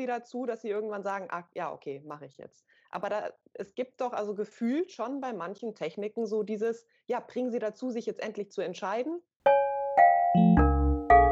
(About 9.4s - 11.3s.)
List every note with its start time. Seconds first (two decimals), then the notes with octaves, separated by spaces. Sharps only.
9.46 C#5 G#5
9.97 D#5 F5 G5
10.35 F3 A3
10.57 C#2 D4 A#4
11.10 B1 G#4 A4 F5 G#5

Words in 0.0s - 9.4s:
sie dazu, dass sie irgendwann sagen, ah, ja, okay, mache ich jetzt. Aber da, es gibt doch also gefühlt schon bei manchen Techniken so dieses, ja, bringen sie dazu, sich jetzt endlich zu entscheiden.